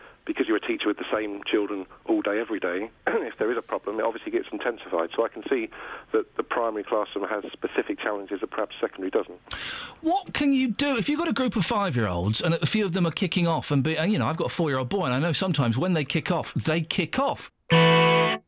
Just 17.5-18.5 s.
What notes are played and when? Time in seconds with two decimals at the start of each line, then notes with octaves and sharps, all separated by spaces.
17.72 E3 A3 F#4 B4